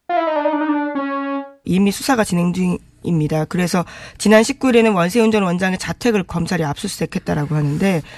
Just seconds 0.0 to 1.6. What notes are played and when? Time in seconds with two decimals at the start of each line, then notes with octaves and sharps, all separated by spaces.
0.09 F4
0.17 E4
0.27 D#4
0.36 D4
0.45 D#4
0.53 D4
0.61 D#4
0.69 D4
0.95 C#4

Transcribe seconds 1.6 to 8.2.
이미 수사가 진행 중 입니다. 그래서 지난 19일에는 원세훈 전 원장의 자택을 검찰이 압수수색했다라고 하는데